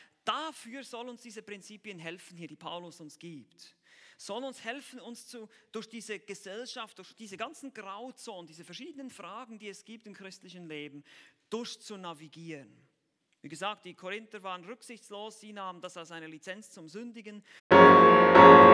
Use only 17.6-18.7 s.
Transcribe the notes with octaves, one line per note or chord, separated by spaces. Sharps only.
F#1 F#2 F3 G#3 C#4 C#5
F#1 F#2 F3 G#3 C#4 C#5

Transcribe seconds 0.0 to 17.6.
Dafür soll uns diese Prinzipien helfen hier, die Paulus uns gibt soll uns helfen, uns zu, durch diese Gesellschaft, durch diese ganzen Grauzonen, diese verschiedenen Fragen, die es gibt im christlichen Leben, durchzunavigieren. Wie gesagt, die Korinther waren rücksichtslos, sie nahmen das als eine Lizenz zum Sündigen.